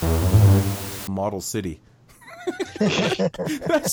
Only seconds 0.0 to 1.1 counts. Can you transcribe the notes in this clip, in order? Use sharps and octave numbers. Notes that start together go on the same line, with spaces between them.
E2
F#2
A2
G2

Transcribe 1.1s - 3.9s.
model city. that